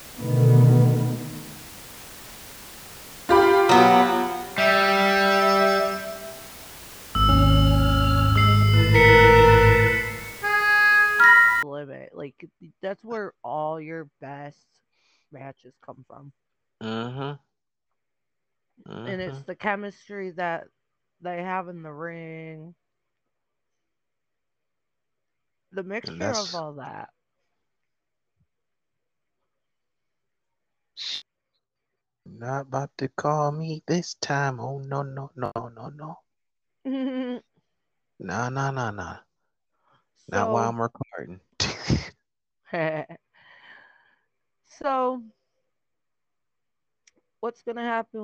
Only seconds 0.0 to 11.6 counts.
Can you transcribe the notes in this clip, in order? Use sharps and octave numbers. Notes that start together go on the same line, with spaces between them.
B2 D3 D#3 A3 B3
F4 G4 B5
F#3 B3
G3 E5
G#1 E6
D#2 C#4 F6
G#3 E6 C7
A2 B4 A5
A#4 B6 C#7
G#4
B5 F6 A#6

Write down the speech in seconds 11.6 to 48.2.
limit. Like that's where all your best matches come from. Mm-hmm. And it's Mm-hmm. the chemistry that they have in the ring, the mixture of all that. not about to call me this time. Oh no, no, no, no, no. No no no nah. Not while I'm recording. so what's gonna happen